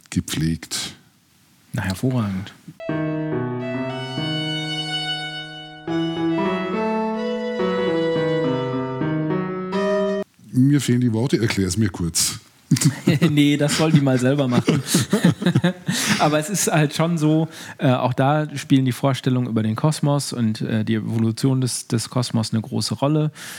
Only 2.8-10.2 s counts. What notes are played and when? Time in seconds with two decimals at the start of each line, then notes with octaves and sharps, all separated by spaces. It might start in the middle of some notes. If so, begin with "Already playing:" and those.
Already playing: E5
2.89 D#3
3.32 B2
3.61 E5
3.74 C3
3.89 F#5
4.17 D#3
5.87 E3 F#5
6.16 E3
6.31 E5
6.38 G3
6.45 F#3
6.73 A3 A4
7.16 B4
7.59 F#3
7.78 F#3
7.87 E3
8.16 D#3
8.44 C3
8.73 C3
9.01 D#3
9.30 F#3
9.72 G3 D#5